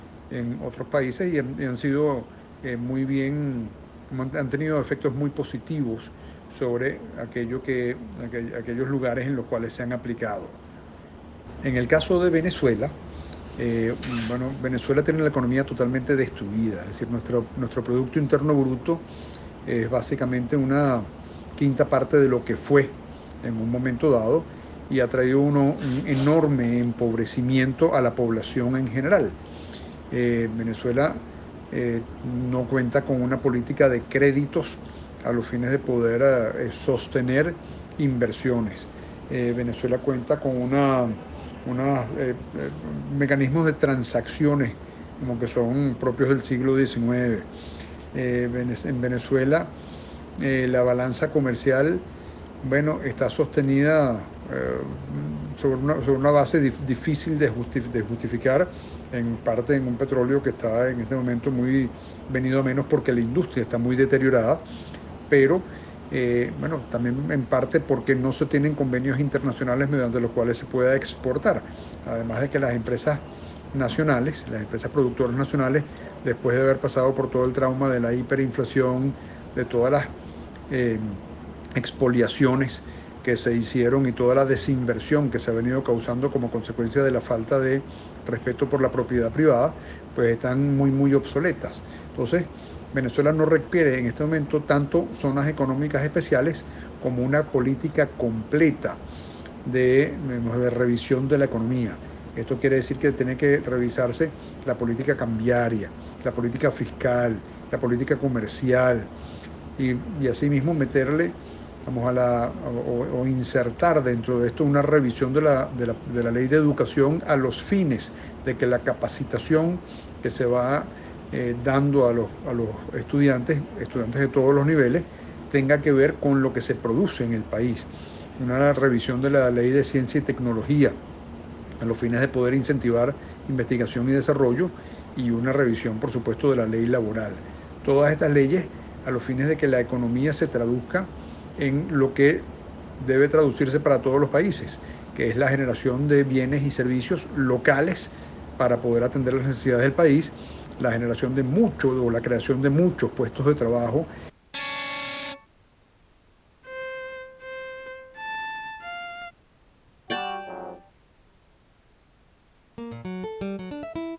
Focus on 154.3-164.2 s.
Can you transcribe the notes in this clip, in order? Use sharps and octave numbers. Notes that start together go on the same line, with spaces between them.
C#4 D4 A5 C#6
C5
C5
A5
F5
G3 F#4 D5 G5 A5
F2 G#2 F#3
A#3
A#2
F#3
A4
G3
F#3
D4
E5
E4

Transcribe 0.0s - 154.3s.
en otros países, y han, sido eh, muy bien, han tenido efectos muy positivos sobre aquello que, aquellos lugares en los cuales se han aplicado. En el caso de Venezuela, eh, bueno, Venezuela tiene la economía totalmente destruida, es decir, nuestro, nuestro Producto Interno Bruto es básicamente una quinta parte de lo que fue en un momento dado y ha traído un enorme empobrecimiento a la población en general. Eh, Venezuela eh, no cuenta con una política de créditos a los fines de poder eh, sostener inversiones. Eh, Venezuela cuenta con una, eh, mecanismos de transacciones como que son propios del siglo XIX. en Venezuela la balanza comercial bueno, está sostenida sobre una, sobre, una, base difícil de, de, justificar, en parte en un petróleo que está en este momento muy venido a menos porque la industria está muy deteriorada pero eh, bueno, también en parte porque no se tienen convenios internacionales mediante los cuales se pueda exportar. Además de que las empresas nacionales, las empresas productoras nacionales, después de haber pasado por todo el trauma de la hiperinflación, de todas las eh, expoliaciones que se hicieron y toda la desinversión que se ha venido causando como consecuencia de la falta de respeto por la propiedad privada, pues están muy, muy obsoletas. Entonces, Venezuela no requiere en este momento tanto zonas económicas especiales como una política completa de, de revisión de la economía. Esto quiere decir que tiene que revisarse la política cambiaria, la política fiscal, la política comercial y, y asimismo meterle vamos a la, o, insertar dentro de esto una revisión de la, ley de educación a los fines de que la capacitación que se va eh, dando a los estudiantes, estudiantes de todos los niveles, tenga que ver con lo que se produce en el país. Una revisión de la ley de ciencia y tecnología, a los fines de poder incentivar investigación y desarrollo y una revisión, por supuesto, de la ley laboral. Todas estas leyes a los fines de que la economía se traduzca en lo que debe traducirse para todos los países, que es la generación de bienes y servicios locales para poder atender las necesidades del país, la generación de muchos o la creación de muchos puestos de trabajo,